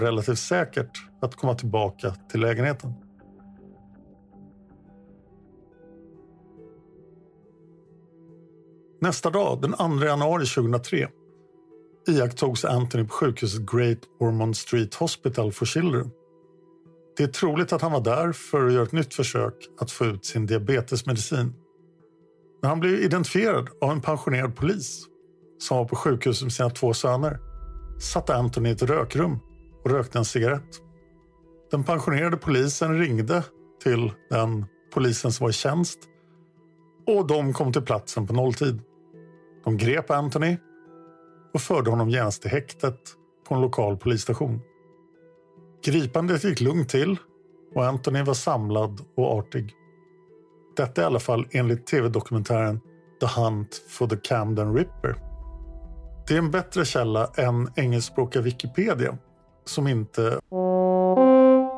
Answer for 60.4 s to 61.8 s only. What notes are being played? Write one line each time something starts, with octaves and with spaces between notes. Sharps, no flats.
F#3
C4